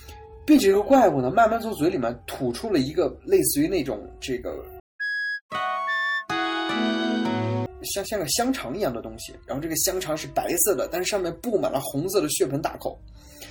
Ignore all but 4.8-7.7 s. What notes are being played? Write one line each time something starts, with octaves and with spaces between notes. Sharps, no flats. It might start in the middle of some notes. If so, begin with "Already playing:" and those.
G#6
D#5 E5 F#5 C#6
A6
E4 F#4 G#4 F5 F#5 G#5 G#6
A3 B3 D5 E5 G6
A2 F#3 B3